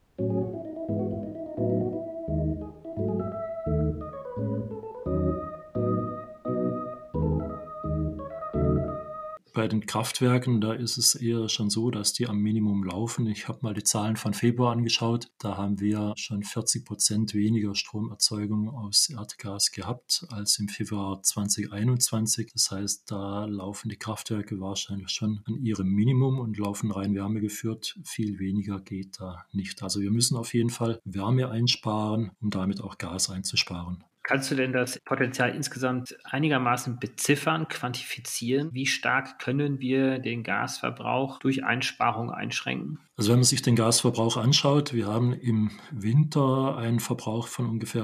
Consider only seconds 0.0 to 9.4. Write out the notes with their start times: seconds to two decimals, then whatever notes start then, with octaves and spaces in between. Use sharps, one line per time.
0.18 A2 F#3 C#4
0.30 G#4
0.41 F#4
0.53 E4
0.65 D#4
0.76 E4
0.89 G#2 E3 G#3 B3 E4
0.99 F#4
1.11 E4
1.23 D#4
1.35 E4
1.46 D#4
1.57 A2 F#3 B3 D#4 E4
1.70 E4
1.81 F#4
1.93 E4
2.28 D#2 D#3 G#3 D#4
2.61 G#4
2.85 E4
2.97 G#2 F#3 A3 E4
3.08 G#4
3.19 E5
3.32 E5
3.66 D#2 D#3 A3
4.01 D#5
4.13 C#5
4.25 B4
4.37 A2 G#3 C#4
4.71 A4
4.83 A4
4.94 B4
5.06 E2 D#3 F#3 C#4 D#5
5.75 A2 F#3 B3 D#4 D#5
6.45 B2 F#3 B3 D#4 D#5
7.14 D#2 D#3 G#3 B3 B4
7.22 A4
7.32 G#4
7.40 E5
7.49 D#5
7.83 D#2 D#3 G#3 D#4
8.19 C#5
8.30 E5
8.41 D#5
8.53 D#2 C#3 F#3 A3 D#4 E5
8.65 D#5
8.76 E5
8.88 D#5